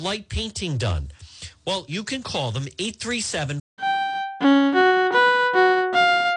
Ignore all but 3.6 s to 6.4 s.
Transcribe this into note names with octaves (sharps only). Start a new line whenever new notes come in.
G5
C#4
F#4
B4
F#4
F5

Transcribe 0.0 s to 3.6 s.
light painting done. Well, you can call them 837